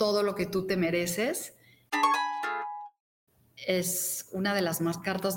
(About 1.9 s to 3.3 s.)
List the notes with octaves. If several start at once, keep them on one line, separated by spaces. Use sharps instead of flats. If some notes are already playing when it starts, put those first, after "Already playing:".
D4 G#4 B5
C#6
G#5 B5
A3 F4 G#4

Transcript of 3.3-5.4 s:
es una de las más cartas